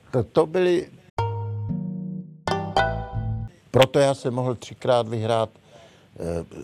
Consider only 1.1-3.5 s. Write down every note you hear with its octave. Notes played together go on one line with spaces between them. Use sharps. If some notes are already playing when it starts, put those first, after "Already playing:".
G#2 A#4
D#3 F#3 A#3
G2 E3 D4 G4
A1 B4 E5 G5
D1 G#1 A2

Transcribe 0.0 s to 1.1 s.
To, to byly,